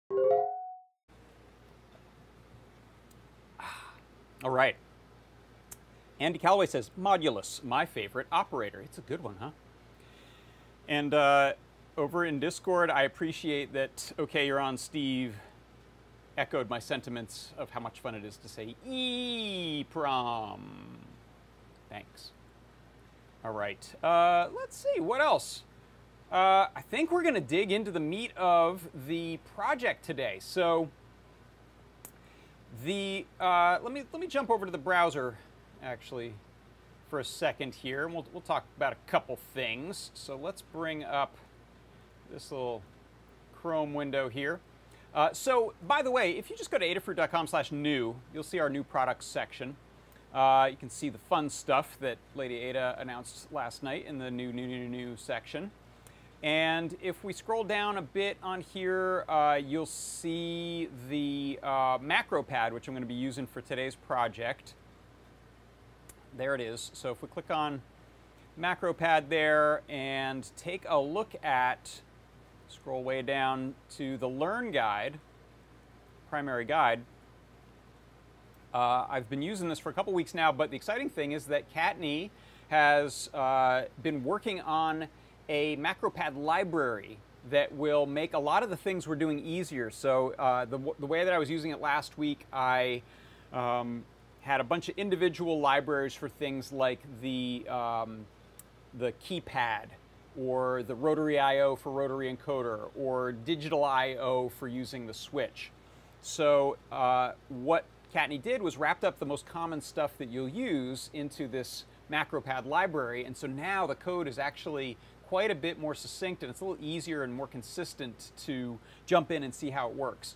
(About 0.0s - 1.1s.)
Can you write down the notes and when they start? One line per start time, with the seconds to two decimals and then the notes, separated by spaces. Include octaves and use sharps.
0.11 G4
0.17 C5
0.24 G#4
0.31 F5
0.37 F#5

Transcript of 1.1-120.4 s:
All right. Andy Calloway says, modulus, my favorite operator. It's a good one, huh? And uh, over in Discord, I appreciate that, okay, you're on Steve echoed my sentiments of how much fun it is to say EEPROM. Thanks. All right, uh, let's see, what else? Uh, I think we're to dig into the meat of the project today. So, the uh, let me let me jump over to the browser, actually, for a second here, and we'll we'll talk about a couple things. So let's bring up this little Chrome window here. Uh, so, by the way, if you just go to adafruit.com slash new, you'll see our new products section. Uh, you can see the fun stuff that Lady Ada announced last night in the new, new, new, new section. And if we scroll down a bit on here, uh, you'll see the uh, macro pad, which I'm going to be using for today's project. There it is. So if we click on macro pad there and take a look at Scroll way down to the Learn Guide, primary guide. Uh, I've been using this for a couple weeks now, but the exciting thing is that Kattni has uh, been working on a MacroPad library that will make a lot of the things we're doing easier. So uh, the, the way that I was using it last week, I um, had a bunch of individual libraries for things like the, um, the keypad or the rotary I.O. for rotary encoder, or digital I.O. for using the switch. So uh, what Kattni did was wrapped up the most common stuff that you'll use into this MacroPad library, and so now the code is actually quite a bit more succinct and it's a little easier and more consistent to jump in and see how it works.